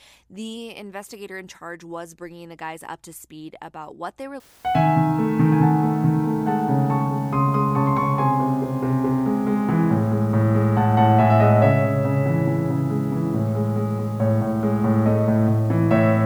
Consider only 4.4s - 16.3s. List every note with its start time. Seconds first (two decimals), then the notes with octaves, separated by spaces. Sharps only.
4.65 F#5
4.75 D#3 E5 G#5
4.97 D#3
5.18 A3
5.39 D#3
5.52 G#5
5.60 D#3 F#5 A5
5.83 A3
6.04 D#3
6.25 A3
6.46 G#3 F#5 A5
6.68 C#3
6.90 G#3 A5 C#6
7.11 G#3
7.32 C#3 C6 D#6
7.54 G#3 C6 D#6
7.75 C#3 A5 C#6
7.87 C6
7.97 C#3 A5 C#6
8.18 C3 G#5 C6
8.40 C3
8.62 C3
8.82 C3
9.04 C3
9.26 G#3
9.47 G#3
9.69 E3
9.90 A2
10.12 G#3
10.33 A2
10.55 G#3
10.76 A2 F#5 A5
10.97 A2 F#5 A5
11.18 A2 E5 G#5
11.30 E5
11.40 G#3 D#5 F#5
11.61 C#3 C#5 E5
11.84 C#3
12.04 C#3
12.26 E3
12.47 E3
12.70 C#3
12.90 G#3
13.12 E3
13.34 A2
13.55 G#3
13.76 G#3
13.98 G#3
14.20 A2 C#5
14.41 A2
14.63 G#3
14.84 A2
15.06 A3 D#5
15.27 A2
15.48 A2
15.70 E3
15.91 A2 C#5 E5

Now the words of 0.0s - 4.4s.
The investigator in charge was bringing the guys up to speed about what they were